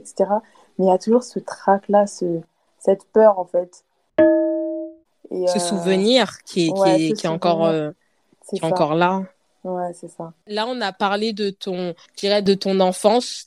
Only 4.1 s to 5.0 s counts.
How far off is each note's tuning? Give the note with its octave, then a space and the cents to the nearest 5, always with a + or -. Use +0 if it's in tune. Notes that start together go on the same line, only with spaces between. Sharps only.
E4 -10 D#5 +0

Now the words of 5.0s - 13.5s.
Et, ce euh, souvenir qui est, qui est, qui est encore, euh, qui est encore là. Ouais, c'est ça. Là, on a parlé de ton, je dirais, de ton enfance.